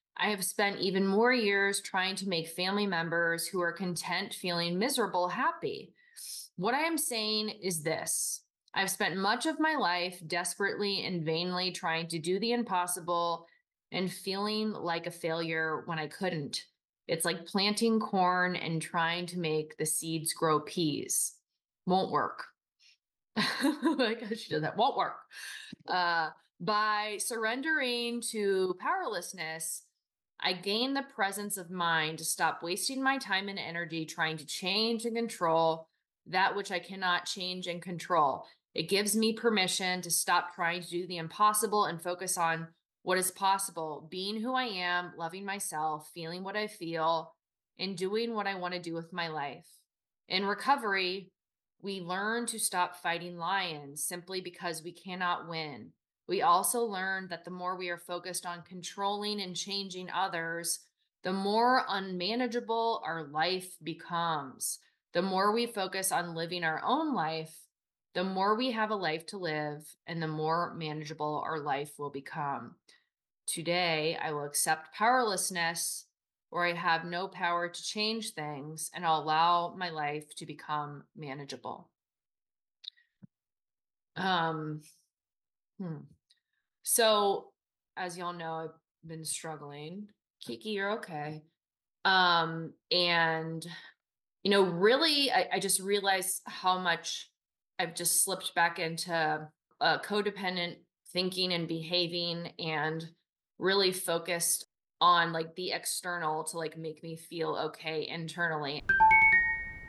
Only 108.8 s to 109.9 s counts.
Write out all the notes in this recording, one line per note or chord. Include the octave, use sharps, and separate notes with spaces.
G6
A5
C#7
C#7
A#6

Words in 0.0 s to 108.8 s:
I have spent even more years trying to make family members who are content feeling miserable happy. What I am saying is this I've spent much of my life desperately and vainly trying to do the impossible and feeling like a failure when I couldn't. It's like planting corn and trying to make the seeds grow peas. Won't work. like she does that. Won't work. Uh, by surrendering to powerlessness, I gain the presence of mind to stop wasting my time and energy trying to change and control that which I cannot change and control. It gives me permission to stop trying to do the impossible and focus on what is possible, being who I am, loving myself, feeling what I feel, and doing what I want to do with my life. In recovery, we learn to stop fighting lions simply because we cannot win. We also learn that the more we are focused on controlling and changing others, the more unmanageable our life becomes. The more we focus on living our own life, the more we have a life to live and the more manageable our life will become. Today, I will accept powerlessness or I have no power to change things and I'll allow my life to become manageable. Um, hmm. So, as y'all know, I've been struggling. Kiki, you're okay. Um, and you know, really, I, I just realized how much I've just slipped back into uh, codependent thinking and behaving and really focused on like the external to like make me feel okay internally.